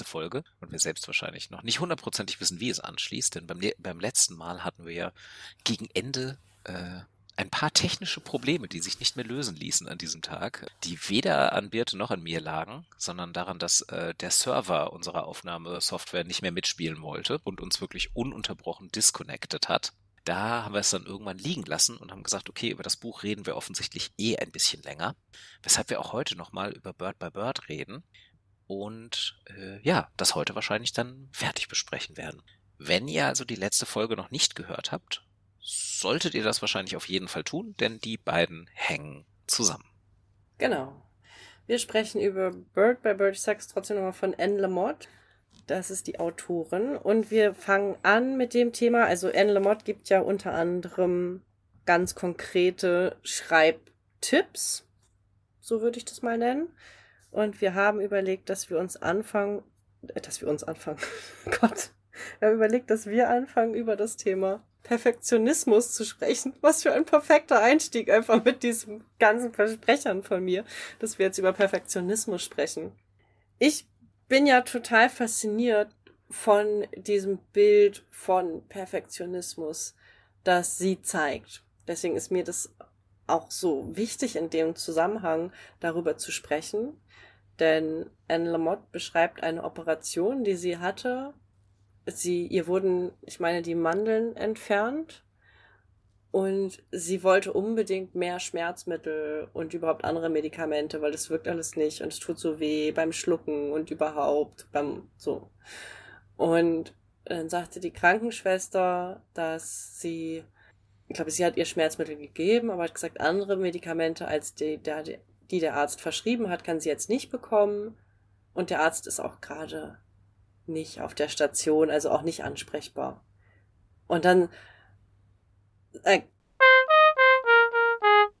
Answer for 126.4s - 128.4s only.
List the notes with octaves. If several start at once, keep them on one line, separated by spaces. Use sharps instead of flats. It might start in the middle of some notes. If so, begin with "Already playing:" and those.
C5
D#5
C5
A#4
A#4
G#4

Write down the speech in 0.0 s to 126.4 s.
Folge. Und wir selbst wahrscheinlich noch nicht hundertprozentig wissen, wie es anschließt, denn beim, beim letzten Mal hatten wir ja gegen Ende äh, ein paar technische Probleme, die sich nicht mehr lösen ließen an diesem Tag, die weder an Birte noch an mir lagen, sondern daran, dass äh, der Server unserer Aufnahmesoftware nicht mehr mitspielen wollte und uns wirklich ununterbrochen disconnected hat. Da haben wir es dann irgendwann liegen lassen und haben gesagt, okay, über das Buch reden wir offensichtlich eh ein bisschen länger, weshalb wir auch heute nochmal über Bird by Bird reden und äh, ja, das heute wahrscheinlich dann fertig besprechen werden. Wenn ihr also die letzte Folge noch nicht gehört habt, solltet ihr das wahrscheinlich auf jeden Fall tun, denn die beiden hängen zusammen. genau. Wir sprechen über Bird by Bird. Ich sag's trotzdem nochmal von Anne Lamott. Das ist die Autorin. Und wir fangen an mit dem Thema. Also Anne Lamott gibt ja unter anderem ganz konkrete Schreibtipps. So würde ich das mal nennen. Und wir haben überlegt, dass wir uns anfangen, äh, dass wir uns anfangen. Gott. Wir haben überlegt, dass wir anfangen, über das Thema Perfektionismus zu sprechen. Was für ein perfekter Einstieg einfach mit diesem ganzen Versprechern von mir, dass wir jetzt über Perfektionismus sprechen. Ich bin ja total fasziniert von diesem Bild von Perfektionismus, das sie zeigt. Deswegen ist mir das auch so wichtig in dem Zusammenhang darüber zu sprechen. Denn Anne Lamott beschreibt eine Operation, die sie hatte. Sie, ihr wurden, ich meine, die Mandeln entfernt. Und sie wollte unbedingt mehr Schmerzmittel und überhaupt andere Medikamente, weil das wirkt alles nicht und es tut so weh beim Schlucken und überhaupt beim so. Und dann sagte die Krankenschwester, dass sie, ich glaube, sie hat ihr Schmerzmittel gegeben, aber hat gesagt, andere Medikamente als die, der, die der Arzt verschrieben hat, kann sie jetzt nicht bekommen. Und der Arzt ist auch gerade nicht auf der Station, also auch nicht ansprechbar. Und dann äh,